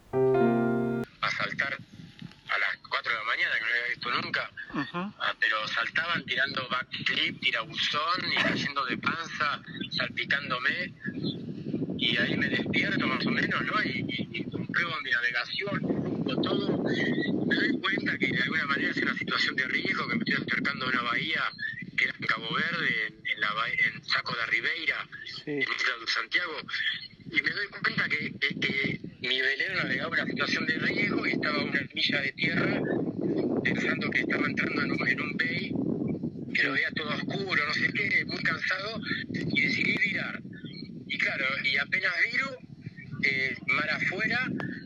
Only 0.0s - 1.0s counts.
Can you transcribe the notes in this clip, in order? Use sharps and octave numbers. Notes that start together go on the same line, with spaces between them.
C3 G4
F4
A#3 G4